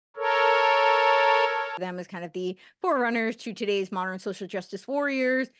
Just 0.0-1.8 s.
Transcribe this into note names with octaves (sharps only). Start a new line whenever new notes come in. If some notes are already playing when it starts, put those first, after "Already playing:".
A4 A#4 C#5